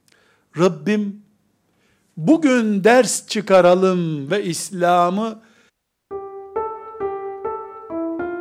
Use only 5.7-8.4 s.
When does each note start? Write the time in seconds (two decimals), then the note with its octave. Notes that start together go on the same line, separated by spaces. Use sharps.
6.11 G4
6.56 A4
7.00 G4
7.45 A4
7.90 E4
8.19 F4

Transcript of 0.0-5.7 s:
Rabbim, bugün ders çıkaralım ve İslam'ı